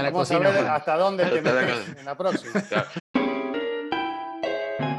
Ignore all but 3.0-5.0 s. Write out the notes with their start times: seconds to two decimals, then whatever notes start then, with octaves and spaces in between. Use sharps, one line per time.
3.15 C4 C#4 E4 G4 G#4 C#5
3.54 D4 A#4
3.92 E4 G5
4.43 G#4 C5 C#5 E5
4.79 D3 A#3 C4 F#4 G#5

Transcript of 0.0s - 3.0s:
la cocina. hasta dónde te metes en la próxima.